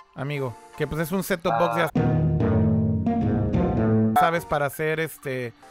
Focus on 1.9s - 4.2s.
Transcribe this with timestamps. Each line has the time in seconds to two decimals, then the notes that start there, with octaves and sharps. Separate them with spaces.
1.95 E1 A#2 D#3 B3
2.40 F#2 A2 D#3
3.06 A#3
3.21 D1 C2 G#2
3.53 A#1 D#2 B2 F3
3.77 A2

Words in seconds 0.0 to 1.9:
amigo, que pues es un set-top box, ya Ah.